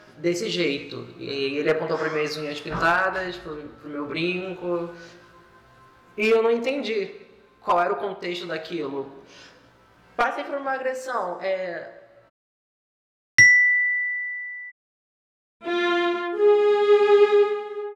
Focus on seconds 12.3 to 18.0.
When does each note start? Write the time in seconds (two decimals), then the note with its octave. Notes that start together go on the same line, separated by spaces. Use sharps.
13.38 B6
15.65 F4
16.37 G#4